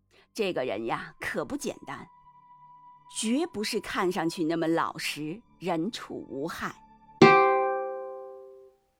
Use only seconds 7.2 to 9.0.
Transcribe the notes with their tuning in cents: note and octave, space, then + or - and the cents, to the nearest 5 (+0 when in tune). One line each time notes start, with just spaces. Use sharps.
G4 +0 C5 +0